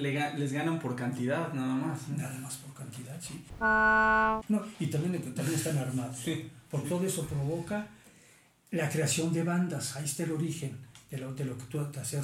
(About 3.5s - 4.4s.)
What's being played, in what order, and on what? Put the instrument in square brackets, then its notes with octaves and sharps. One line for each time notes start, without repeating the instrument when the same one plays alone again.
[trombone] A3 [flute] F#6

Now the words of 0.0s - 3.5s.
les ganan por cantidad, nada más. Nada más por cantidad, sí.